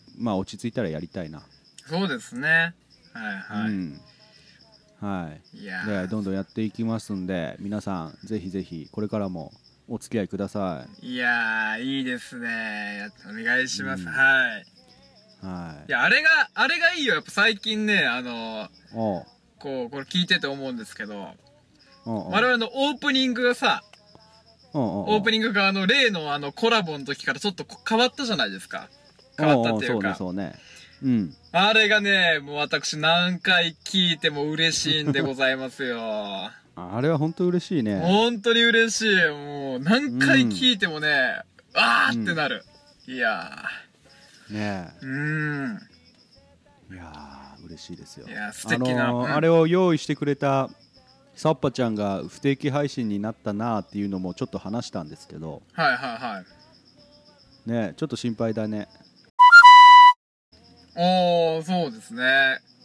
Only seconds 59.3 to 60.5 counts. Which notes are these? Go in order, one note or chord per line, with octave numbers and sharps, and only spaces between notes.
B5
F6
B5